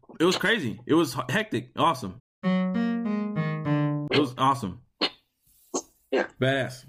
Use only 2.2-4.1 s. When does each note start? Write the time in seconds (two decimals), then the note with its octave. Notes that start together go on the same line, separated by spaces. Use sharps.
2.44 F#3
2.74 A#3
3.05 G#3
3.36 D#3
3.66 D3